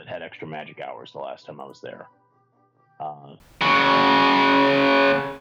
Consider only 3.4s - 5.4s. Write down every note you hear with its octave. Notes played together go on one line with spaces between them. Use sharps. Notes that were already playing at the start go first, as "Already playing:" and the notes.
C#3 F#4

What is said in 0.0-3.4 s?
that had extra magic hours the last time I was there. Uh,